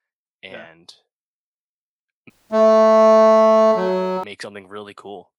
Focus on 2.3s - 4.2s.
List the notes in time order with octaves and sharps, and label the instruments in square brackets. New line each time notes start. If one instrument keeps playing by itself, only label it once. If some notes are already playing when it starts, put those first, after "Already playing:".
[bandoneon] A3
F#3